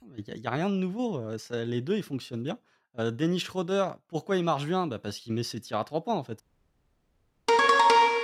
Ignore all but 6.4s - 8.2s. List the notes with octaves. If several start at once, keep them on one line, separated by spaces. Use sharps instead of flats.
A#4
C#5
C#5
A#5
A#4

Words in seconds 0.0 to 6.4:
Il y, a rien de nouveau. Euh, les deux, ils fonctionnent bien. Dennis Schroeder, pourquoi il marche bien? Bah Parce qu'il met ses tirs à trois points, en fait.